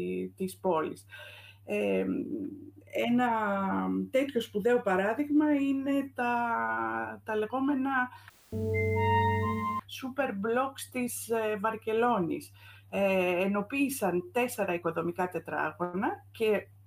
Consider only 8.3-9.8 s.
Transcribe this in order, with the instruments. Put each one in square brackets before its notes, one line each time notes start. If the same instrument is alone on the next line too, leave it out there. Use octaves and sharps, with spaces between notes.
[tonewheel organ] G2 A3
[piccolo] C7
A#5
C6